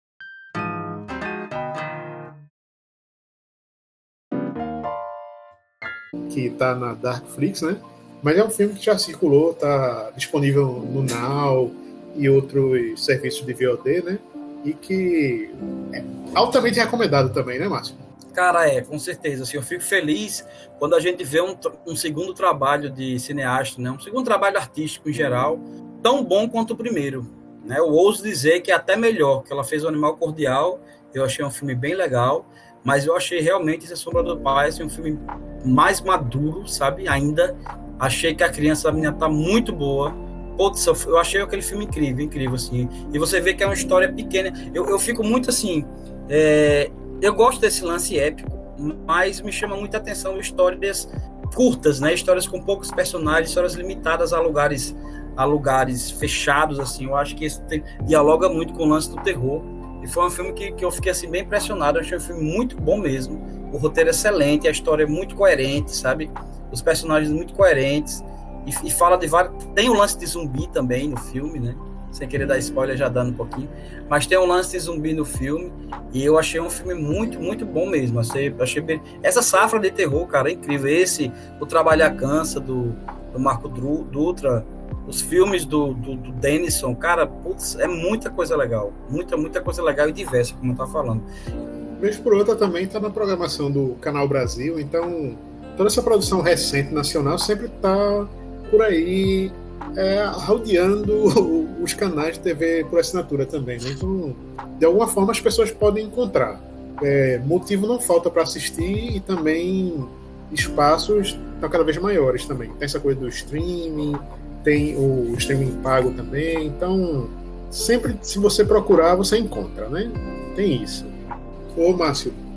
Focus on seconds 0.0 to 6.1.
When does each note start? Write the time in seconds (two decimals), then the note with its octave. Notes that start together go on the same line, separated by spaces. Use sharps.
0.20 G6
0.55 G#2 E3 F3 G#3 E6 D#7
1.08 D2 F#3 G3 C4
1.21 F3 G#3 D#4 F#4 G#4 A6 D#7
1.51 B2 D3 D#5 G5 B5
1.75 A#2 D#3 F3
4.31 C#3 F3 G3 B3 D4
4.56 D#2 F5
4.83 D5 F5 A5 B5 C6
5.82 F6 G#6 A6 B6 C7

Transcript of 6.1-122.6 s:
que está na Darkflix, né? Mas é um filme que já circulou, está disponível no Now e outros serviços de VOD, né? E que é altamente recomendado também, né, Márcio? Cara, é, com certeza. Assim, eu fico feliz quando a gente vê um, um segundo trabalho de cineasta, né? um segundo trabalho artístico em geral, tão bom quanto o primeiro. Né? Eu ouso dizer que é até melhor, que ela fez o Animal Cordial, eu achei um filme bem legal, mas eu achei realmente esse Sombra do Pai assim, um filme mais maduro, sabe? Ainda achei que a criança, a menina tá muito boa, Putz, eu achei aquele filme incrível, incrível, assim. E você vê que é uma história pequena. Eu, eu fico muito assim. É, eu gosto desse lance épico, mas me chama muita atenção histórias curtas, né? Histórias com poucos personagens, histórias limitadas a lugares a lugares fechados, assim. Eu acho que isso tem, dialoga muito com o lance do terror. E foi um filme que, que eu fiquei assim bem impressionado. Eu achei um filme muito bom mesmo. O roteiro é excelente, a história é muito coerente, sabe? Os personagens muito coerentes. E, e, fala de vários. Tem o um lance de zumbi também no filme, né? Sem querer dar spoiler, já dando um pouquinho. Mas tem um lance de zumbi no filme. E eu achei um filme muito, muito bom mesmo. Achei, achei bem... Essa safra de terror, cara, é incrível. Esse, o Trabalhar Cansa, do, do Marco Dutra, os filmes do, do, do Denison, cara, putz, é muita coisa legal. Muita, muita coisa legal e diversa, como tava falando. Vez por outra também está na programação do Canal Brasil, então toda essa produção recente nacional sempre está por aí é, rodeando os canais de TV por assinatura também. Né? Então, de alguma forma, as pessoas podem encontrar. É, motivo não falta para assistir e também espaços estão cada vez maiores também. Tem essa coisa do streaming, tem o streaming pago também. Então, sempre se você procurar, você encontra, né? Tem isso. Ô, Márcio,